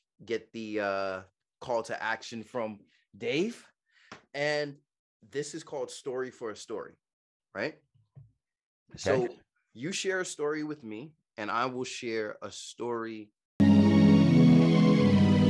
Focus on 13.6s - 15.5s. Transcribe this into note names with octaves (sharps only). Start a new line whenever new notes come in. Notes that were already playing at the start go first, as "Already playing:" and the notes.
Already playing: G2 E3 G#3 C#4 A#5
C#6
C#3 E3 G#3 B3 C#6
C6
G2 D#3 G3 B3 D#4 B5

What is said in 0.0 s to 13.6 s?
get the uh, call to action from Dave. And this is called Story for a Story, right? Okay. So you share a story with me, and I will share a story